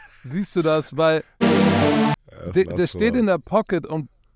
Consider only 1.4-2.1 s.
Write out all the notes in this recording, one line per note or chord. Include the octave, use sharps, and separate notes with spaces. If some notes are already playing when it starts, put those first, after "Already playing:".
Already playing: G2 E3 G3 A#3
D3 A3